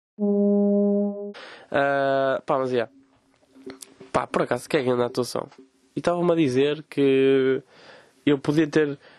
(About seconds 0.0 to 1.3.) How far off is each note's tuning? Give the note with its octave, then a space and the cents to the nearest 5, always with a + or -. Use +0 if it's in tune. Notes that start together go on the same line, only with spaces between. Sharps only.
G#3 -40